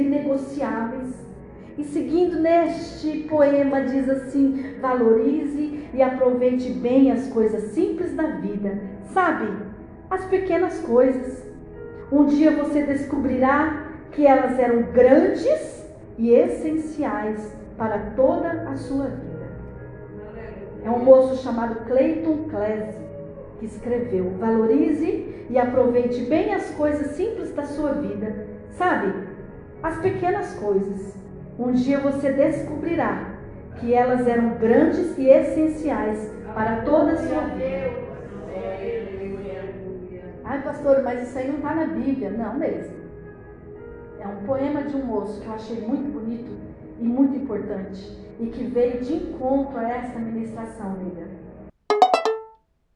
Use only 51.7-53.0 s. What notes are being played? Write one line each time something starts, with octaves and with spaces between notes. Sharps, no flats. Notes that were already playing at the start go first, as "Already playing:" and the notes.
G#4
F#5
E5
A4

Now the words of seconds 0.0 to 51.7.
inegociáveis. E seguindo neste poema, diz assim: valorize e aproveite bem as coisas simples da vida. Sabe, as pequenas coisas. Um dia você descobrirá que elas eram grandes e essenciais para toda a sua vida. É um moço chamado Clayton Klese que escreveu: valorize e aproveite bem as coisas simples da sua vida. Sabe, as pequenas coisas. Um dia você descobrirá que elas eram grandes e essenciais para toda a sua vida. Ai, pastor, mas isso aí não está na Bíblia. Não mesmo. É um poema de um moço que eu achei muito bonito e muito importante e que veio de encontro a esta ministração, Lívia.